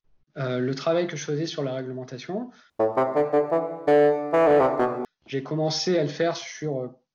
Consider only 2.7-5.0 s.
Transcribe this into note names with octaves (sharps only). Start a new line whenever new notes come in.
A2
C3
D3
D3
E3
D3
E3
D3
C3
B2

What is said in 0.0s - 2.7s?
euh, le travail que je faisais sur la réglementation,